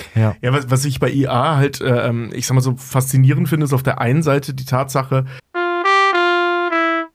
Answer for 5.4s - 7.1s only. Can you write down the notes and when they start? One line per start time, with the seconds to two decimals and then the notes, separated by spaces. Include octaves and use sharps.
5.55 F4
5.84 G4
6.13 F4
6.70 E4